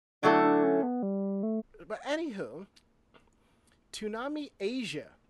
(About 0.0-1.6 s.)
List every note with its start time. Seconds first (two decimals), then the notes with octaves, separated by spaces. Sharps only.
0.22 D3 F#3 A3 D4 E4 A4
0.43 D4
0.64 C#4
0.83 B3
1.03 G3
1.43 A3